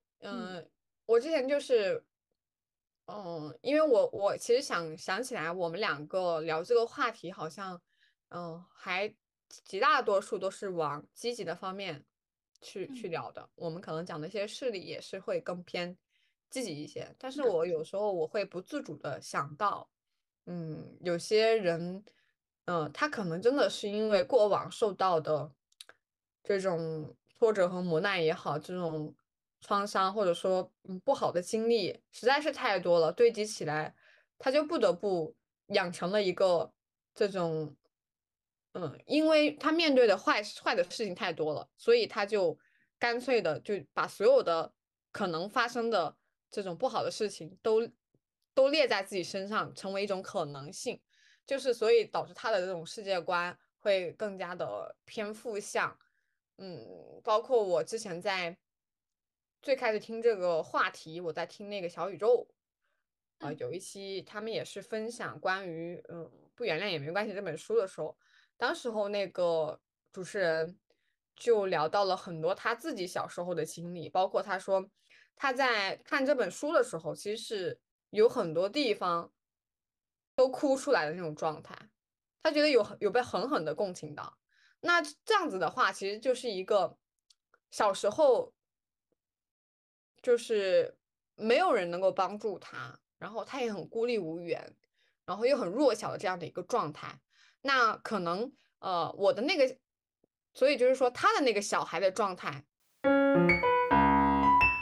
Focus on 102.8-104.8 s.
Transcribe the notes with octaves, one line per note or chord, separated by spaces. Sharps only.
C#4
F3
C#7
B4
C#2
B5
E7